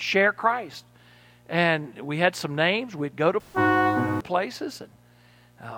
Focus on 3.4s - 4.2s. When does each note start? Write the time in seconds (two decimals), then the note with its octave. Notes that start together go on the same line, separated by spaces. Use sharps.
3.56 G#2 F#4
3.97 B2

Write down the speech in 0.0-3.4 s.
share Christ and we had some names. We'd go to